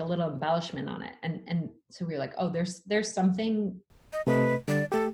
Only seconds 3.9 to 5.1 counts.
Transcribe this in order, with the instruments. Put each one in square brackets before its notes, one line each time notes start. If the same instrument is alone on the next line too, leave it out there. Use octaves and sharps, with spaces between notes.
[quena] D#5
[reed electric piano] C3 A3 D#5 [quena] B4
[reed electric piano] D3 G3 [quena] D5
[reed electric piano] A3 G4 [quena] A4